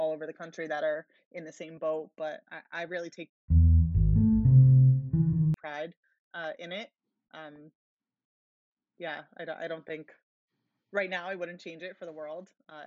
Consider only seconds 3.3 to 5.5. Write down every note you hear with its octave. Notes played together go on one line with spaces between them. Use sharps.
E2
G#1
A3
C3
E3
D#3